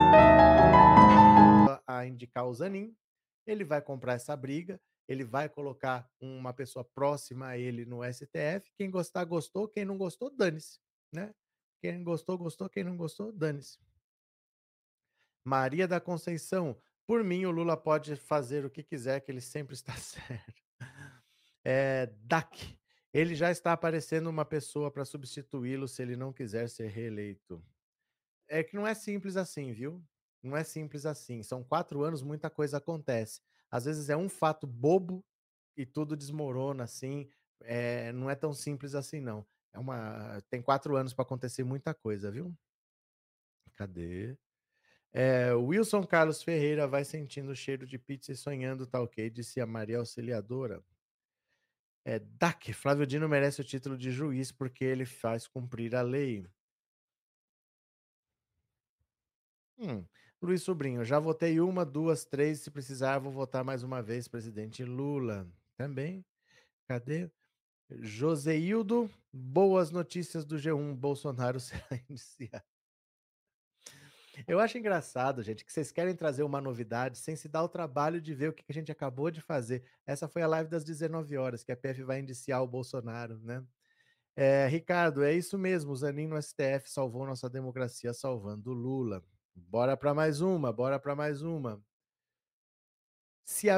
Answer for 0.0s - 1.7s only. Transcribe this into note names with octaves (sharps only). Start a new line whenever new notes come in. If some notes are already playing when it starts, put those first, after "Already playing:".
Already playing: D#2 D#3 F#3 A5
D#5
D#2 E5
G#5
D#3 F#3 G#5
B5
A5
G#2 B5
A5
D#3 G#3 G#5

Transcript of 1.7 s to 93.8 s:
a, a indicar o Zanin, ele vai comprar essa briga, ele vai colocar uma pessoa próxima a ele no STF. Quem gostar, gostou. Quem não gostou, dane-se. Né? Quem gostou, gostou. Quem não gostou, dane-se. Maria da Conceição, por mim, o Lula pode fazer o que quiser, que ele sempre está certo. É, DAC, ele já está aparecendo uma pessoa para substituí-lo se ele não quiser ser reeleito. É que não é simples assim, viu? Não é simples assim. São quatro anos, muita coisa acontece. Às vezes é um fato bobo e tudo desmorona assim. É, não é tão simples assim, não. É uma, tem quatro anos para acontecer muita coisa, viu? Cadê? É, Wilson Carlos Ferreira vai sentindo o cheiro de pizza e sonhando, tá ok? Disse a Maria Auxiliadora. É, DAC, Flávio Dino merece o título de juiz porque ele faz cumprir a lei. Hum, Luiz Sobrinho, já votei uma, duas, três. Se precisar, vou votar mais uma vez, presidente Lula. Também. Cadê? Joseildo, boas notícias do G1. Bolsonaro será iniciado. Eu acho engraçado, gente, que vocês querem trazer uma novidade sem se dar o trabalho de ver o que a gente acabou de fazer. Essa foi a live das 19 horas, que a PF vai indiciar o Bolsonaro, né? É, Ricardo, é isso mesmo. O Zanin no STF salvou nossa democracia, salvando Lula. Bora para mais uma, bora para mais uma. Se a